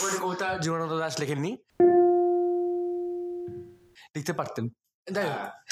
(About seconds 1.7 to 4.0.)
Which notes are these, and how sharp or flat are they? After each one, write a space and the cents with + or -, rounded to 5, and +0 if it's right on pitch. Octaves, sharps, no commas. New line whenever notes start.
F4 +15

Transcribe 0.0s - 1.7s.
কবিতা জীবনানন্দ দাস লেখেননি